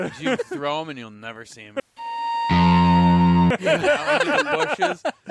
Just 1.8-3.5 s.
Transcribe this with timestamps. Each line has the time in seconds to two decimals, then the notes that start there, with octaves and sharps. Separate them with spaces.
2.03 A#5
2.51 F2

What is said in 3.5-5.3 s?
Again. Out into the bushes.